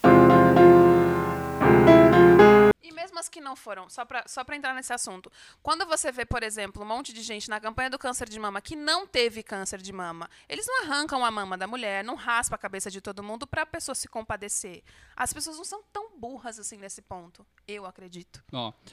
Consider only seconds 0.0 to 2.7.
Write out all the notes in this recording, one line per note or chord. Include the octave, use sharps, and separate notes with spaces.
E2 C3 E3 F3 G#3 C4 F4
F3 F4
F3 F4
D2 C3 F3 G#3
E4
F3 F4
G#3 G#4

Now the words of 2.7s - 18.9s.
E mesmo as que não foram, só pra, só pra entrar nesse assunto. Quando você vê, por exemplo, um monte de gente na campanha do câncer de mama que não teve câncer de mama, eles não arrancam a mama da mulher, não raspam a cabeça de todo mundo pra pessoa se compadecer. As pessoas não são tão burras assim nesse ponto. Eu acredito. Ó,